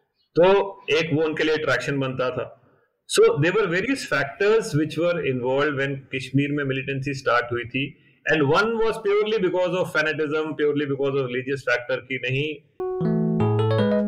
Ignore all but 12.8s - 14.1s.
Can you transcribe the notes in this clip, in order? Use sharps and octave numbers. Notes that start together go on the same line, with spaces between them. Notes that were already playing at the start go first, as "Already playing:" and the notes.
Already playing: F#4
E3 A3
A2 G#4
A4
C#5
G#3 B4
D#5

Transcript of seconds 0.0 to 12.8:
तो एक वो उनके लिए अट्रैक्शन बनता था। So there were various factors which were involve when Kashmir में मिलिटेंसी स्टार्ट हुई थी। And one was purely because of fanaticism purely because of religious factor की नहीं